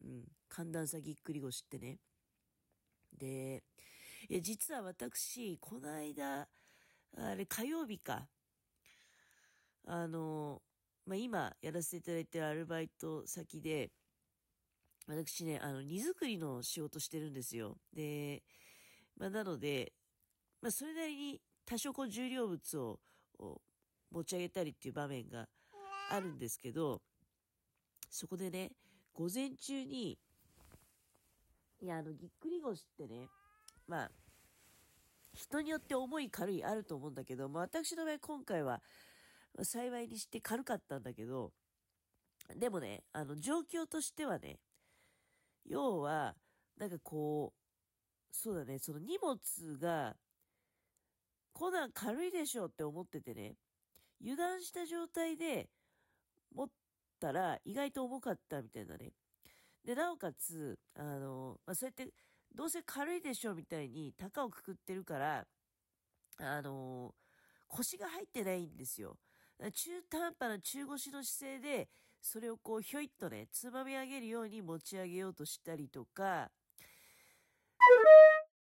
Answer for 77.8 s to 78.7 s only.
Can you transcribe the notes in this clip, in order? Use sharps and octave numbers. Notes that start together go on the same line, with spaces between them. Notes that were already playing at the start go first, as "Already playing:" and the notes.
B5
B4
A4
D#5